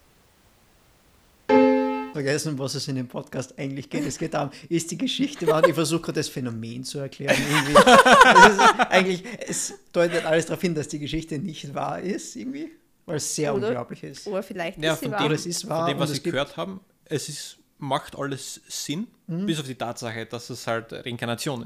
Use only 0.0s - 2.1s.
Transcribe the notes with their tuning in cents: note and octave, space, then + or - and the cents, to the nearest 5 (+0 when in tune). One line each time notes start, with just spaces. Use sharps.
C4 +0 A4 -40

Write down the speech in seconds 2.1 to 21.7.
vergessen, was es in dem Podcast eigentlich geht. Es geht darum, ist die Geschichte wahr? Ich versuche gerade das Phänomen zu erklären. Irgendwie. Es ist eigentlich, es deutet alles darauf hin, dass die Geschichte nicht wahr ist, irgendwie, weil es sehr Oder- unglaublich ist. Oder vielleicht Ja, ist sie von wahr. dem, es ist wahr von dem, was ich gibt- gehört haben, es ist, macht alles Sinn, Mhm. bis auf die Tatsache, dass es halt Reinkarnation